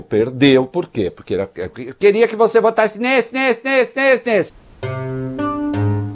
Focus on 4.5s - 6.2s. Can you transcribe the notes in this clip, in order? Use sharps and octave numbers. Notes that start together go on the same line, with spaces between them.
C3
D4
G#2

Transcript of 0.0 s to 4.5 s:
Perdeu. Por quê? Porque era, eu queria que você votasse nesse, nesse, nesse, nesse, nesse.